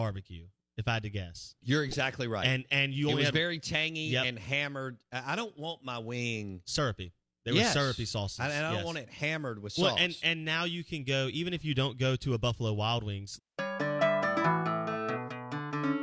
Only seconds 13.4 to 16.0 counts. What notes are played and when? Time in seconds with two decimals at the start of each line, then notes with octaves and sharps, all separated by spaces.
13.59 G3 C#5
13.80 D3 D5
14.01 G3 E5
14.22 A2 D5
14.37 E4
14.44 E3 F#4
14.66 A2
14.87 A3
15.08 B2
15.30 B2
15.52 D3
15.73 D3
15.83 C#4